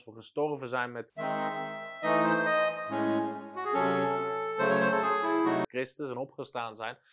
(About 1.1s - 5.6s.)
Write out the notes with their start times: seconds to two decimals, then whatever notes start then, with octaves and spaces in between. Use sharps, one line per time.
1.17 D#3 G#3 C4 D#4 E5
2.03 E3 A3 D#4 D#5
2.24 C5
2.46 D#5
2.88 A2 G#3 C#4
3.56 F#4
3.65 G#4
3.73 C3 F#3 C#4 A4
4.59 C#3 F#3 A3 C5
4.69 C#5
4.80 C5
4.91 A4
5.02 G#4
5.23 E4
5.44 C3 F#3 A3 D#4 F#4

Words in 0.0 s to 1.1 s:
we gestorven zijn met